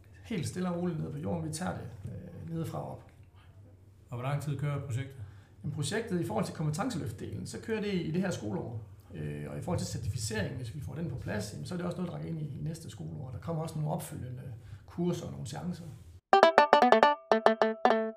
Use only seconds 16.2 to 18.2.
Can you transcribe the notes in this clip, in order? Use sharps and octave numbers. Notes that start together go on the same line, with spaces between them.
G4
E4
D4
D4
B3
A3
D4
A3
A3
A3
B3
A3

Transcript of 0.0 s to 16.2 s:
helt stille og roligt ned på jorden. Vi tager det øh, nedefra op. Og hvor lang tid kører projektet? Jamen, projektet i forhold til kompetenceløftdelen, så kører det i det her skoleår. Øh, og i forhold til certificering, hvis vi får den på plads, så er det også noget, der rækker ind i, næste skoleår. Der kommer også nogle opfølgende kurser og nogle chancer.